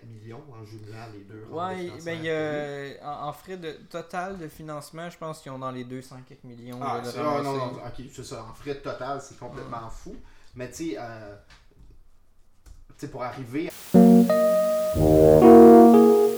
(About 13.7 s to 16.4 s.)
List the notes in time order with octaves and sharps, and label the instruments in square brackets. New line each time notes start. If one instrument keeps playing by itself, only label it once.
[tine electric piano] F#3 A#3
D#5
[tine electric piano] G1 [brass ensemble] D#2
[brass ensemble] A#3 [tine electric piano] E4 F#4
[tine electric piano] G#4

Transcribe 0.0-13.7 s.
millions en jumelant les deux de financement. ben il y a en, en frais de total de financement, je pense qu'ils ont dans les 200 quelques millions Ah, de ah, non, non, ok, c'est ça. En frais total, c'est complètement fou. Mais tu sais, euh, tu sais, pour arriver